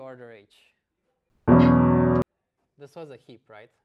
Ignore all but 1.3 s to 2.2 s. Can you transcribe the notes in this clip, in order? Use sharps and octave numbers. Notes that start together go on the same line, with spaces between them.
E2 B2 F#3 C#4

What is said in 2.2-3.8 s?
This was a heap, right?